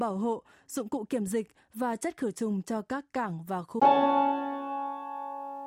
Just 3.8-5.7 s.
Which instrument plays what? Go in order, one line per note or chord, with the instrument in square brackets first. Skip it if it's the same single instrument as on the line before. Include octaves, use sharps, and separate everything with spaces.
[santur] C#4 F#5 G#5 A5